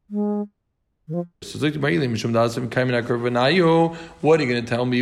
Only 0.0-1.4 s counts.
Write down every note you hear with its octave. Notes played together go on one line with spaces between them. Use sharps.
G#3
D#3
F3